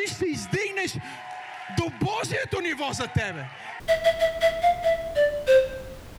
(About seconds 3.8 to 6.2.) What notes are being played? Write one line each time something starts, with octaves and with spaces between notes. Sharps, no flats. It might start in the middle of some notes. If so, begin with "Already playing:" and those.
E5
E5
E5
E5
F5
E5
D5
C5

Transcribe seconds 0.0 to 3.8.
ще се издигнеш до Божието ниво за тебе.